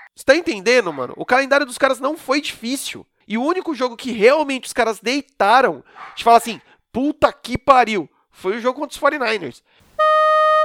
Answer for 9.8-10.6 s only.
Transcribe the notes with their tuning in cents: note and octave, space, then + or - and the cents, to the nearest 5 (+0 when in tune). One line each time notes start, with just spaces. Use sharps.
D#5 -5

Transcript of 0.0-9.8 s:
Você tá entendendo, mano? O calendário dos caras não foi difícil. E o único jogo que realmente os caras deitaram, de falar assim, puta que pariu, foi o jogo contra os 49ers.